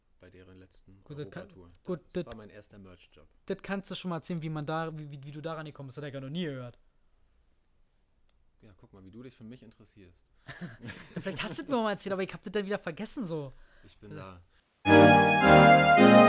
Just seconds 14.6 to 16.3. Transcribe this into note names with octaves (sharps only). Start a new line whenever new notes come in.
G2 D#3 G3 A#3 G#5
D#2 D#3 G3 C4 F5
A#2 G#3 C4 D#5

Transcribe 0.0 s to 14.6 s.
bei deren letzten gut, das, kann, gut, das, das war mein erster Merch-Job. Das kannst du schon mal erzählen, wie man da, wie, wie, wie du daran gekommen bist. Das hat er gar noch nie gehört. Ja, guck mal, wie du dich für mich interessierst. Vielleicht hast du es mir mal erzählt, aber ich hab das dann wieder vergessen so. Ich bin da